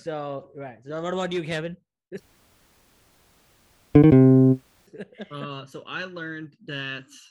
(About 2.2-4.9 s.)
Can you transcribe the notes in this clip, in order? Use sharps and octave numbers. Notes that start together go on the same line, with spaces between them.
D3
D#3
C3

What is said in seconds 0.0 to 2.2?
So right. So what about you, Kevin?